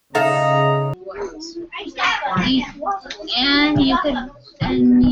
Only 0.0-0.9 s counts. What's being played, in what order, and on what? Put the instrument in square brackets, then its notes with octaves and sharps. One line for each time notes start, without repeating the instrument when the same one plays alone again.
[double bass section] C#3 [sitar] D#4 [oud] A4 E5 F5 [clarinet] A#5